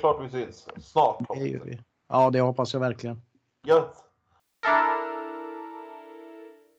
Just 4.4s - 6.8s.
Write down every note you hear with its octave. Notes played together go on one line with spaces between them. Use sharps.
D4 E4 A4 A#4